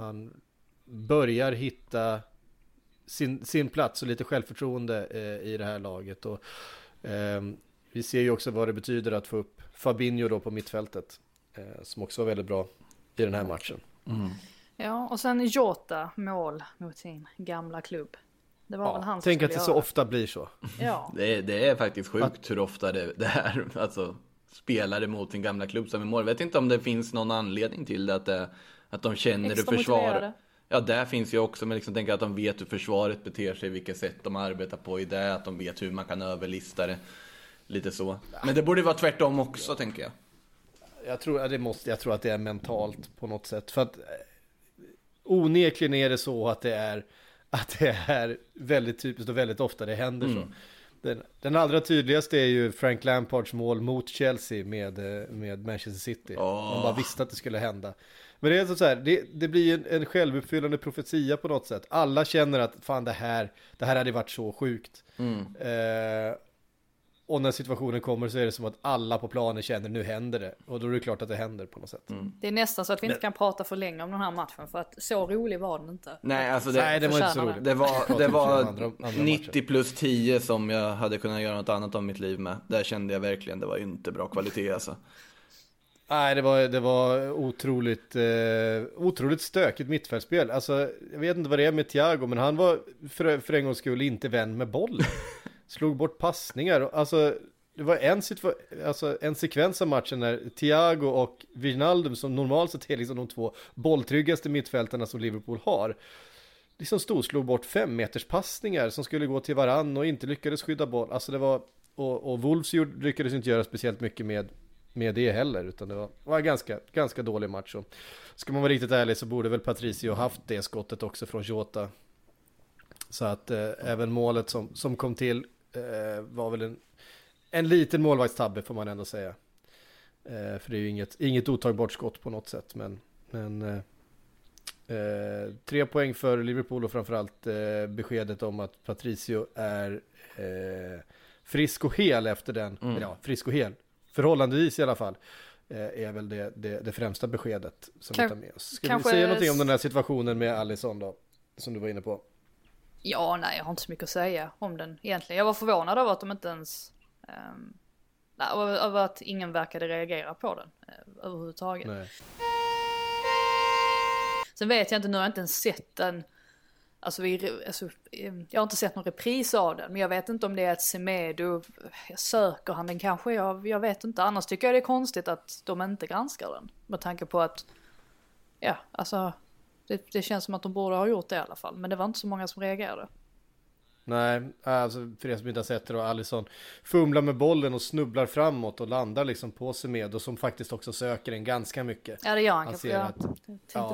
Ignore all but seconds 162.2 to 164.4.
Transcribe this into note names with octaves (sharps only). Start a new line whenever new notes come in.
A#4
A#4 C5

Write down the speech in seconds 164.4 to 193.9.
Sen vet jag inte, nu har jag inte ens sett den Alltså, vi, alltså, jag har inte sett någon repris av den, men jag vet inte om det är ett Semedo, söker han den kanske? Jag, jag vet inte. Annars tycker jag det är konstigt att de inte granskar den. Med tanke på att, ja, alltså, det, det känns som att de borde ha gjort det i alla fall. Men det var inte så många som reagerade. Nej, alltså för er som inte har sett det då, Alisson fumlar med bollen och snubblar framåt och landar liksom på Semedo som faktiskt också söker den ganska mycket. Ja det gör han, han jag att, tänkte ja,